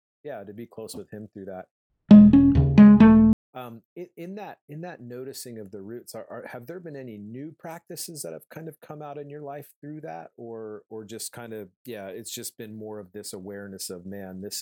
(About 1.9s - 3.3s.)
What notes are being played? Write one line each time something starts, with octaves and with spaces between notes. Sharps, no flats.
E1 G#3
C#4
D#2 C#3
G#3
E1 A3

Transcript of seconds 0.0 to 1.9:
yeah to be close with him through that